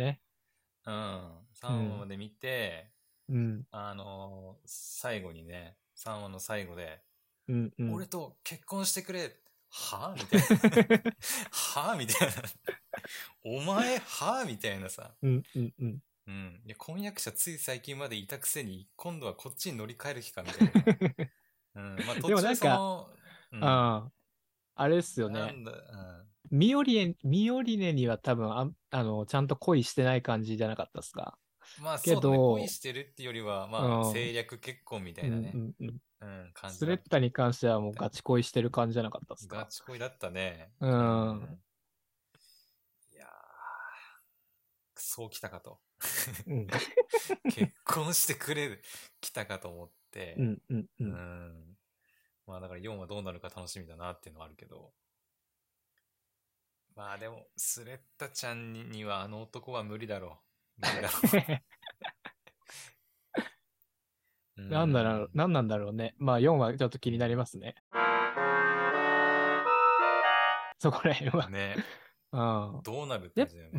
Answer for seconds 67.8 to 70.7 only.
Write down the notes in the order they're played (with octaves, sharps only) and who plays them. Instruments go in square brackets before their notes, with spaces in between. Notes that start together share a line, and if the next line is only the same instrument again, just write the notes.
[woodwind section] A#2 F3 G3 A#3 B3 E4
C#3 F3 C4
D3 F3 F#3 D#4 F#4
B4 A#5 D#6 E6
F4 A#4 B4 D5 D#5 F5
D5 D#5 F5 F#5 G#5 A#5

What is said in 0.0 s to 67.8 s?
ね。うん。3話まで見て、うん。あのー最後にね、3話の最後で、うん、うん。俺と結婚してくれは？ぁみたいな。は？ぁみたいな。お前？は？ぁみたいなさ。うん、うん、うん。うん。いや、婚約者つい最近までいたくせに、今度はこっちに乗り換える気かみたいな。うん。まあ、途でもなんかうん、あれですよね。なんだ、うん。ミオリネ、ミオリネには多分あ、あの、ちゃんと恋してない感じじゃなかったですか？まあ、けどそうだね。恋してるっていうよりは、まあ、うん政略結婚みたいなねう、んうんうん、感じス。レッタに関してはもうガチ恋してる感じじゃなかったですガか。チ恋だったね。うんいやー、そうきたかと。うん。結婚してくれる、来たかと思って。うんうんう。うんん。まあだから4はどうなるか楽しみだなっていうのはあるけど。まあでも、スレッタちゃんにはあの男は無理だろう。無理だろう。うなんだろう、なんなんだろうね。まあ4はちょっと気になりますね。